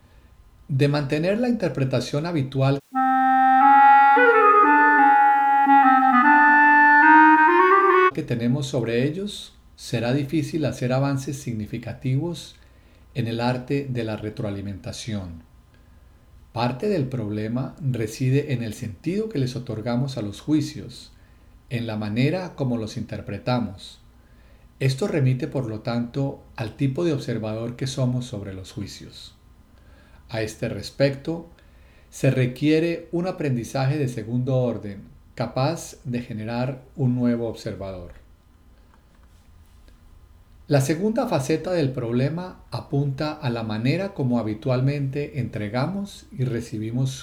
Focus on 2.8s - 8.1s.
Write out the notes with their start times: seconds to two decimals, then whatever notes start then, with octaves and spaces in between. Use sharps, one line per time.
2.94 C4
3.62 C#4
4.17 B4
4.25 A#4
4.33 A4
4.42 G#4
4.53 G#4
4.64 D4
4.98 C#4
5.67 C#4
5.83 C4
6.00 C4
6.12 B3
6.23 D4
7.02 D#4
7.37 D#4
7.48 F4
7.59 F#4
7.71 G4
7.82 G4
7.89 F4
7.94 F#4